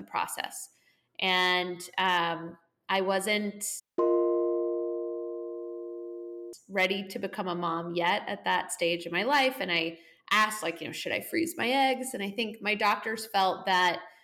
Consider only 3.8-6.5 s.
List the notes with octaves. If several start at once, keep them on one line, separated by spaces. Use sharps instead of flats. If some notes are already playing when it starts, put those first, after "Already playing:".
F4 A#4 D#5 C6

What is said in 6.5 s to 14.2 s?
ready to become a mom yet at that stage of my life. And I asked, like, you know, should I freeze my eggs? And I think my doctors felt that